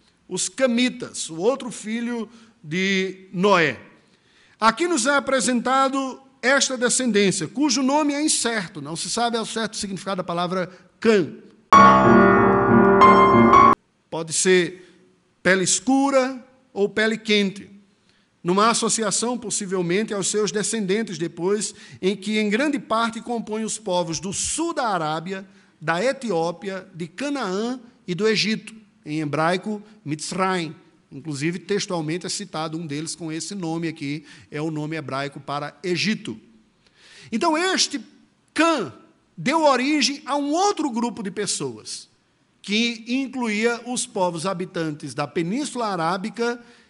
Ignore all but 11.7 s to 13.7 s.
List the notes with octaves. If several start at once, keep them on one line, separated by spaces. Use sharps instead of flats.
C2 C#6
A#2 G3
C2
A#2 G3
C2 C6
A#2 G3
C#6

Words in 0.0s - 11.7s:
os Camitas, o outro filho de Noé. Aqui nos é apresentado esta descendência, cujo nome é incerto, não se sabe ao certo o significado da palavra Cã.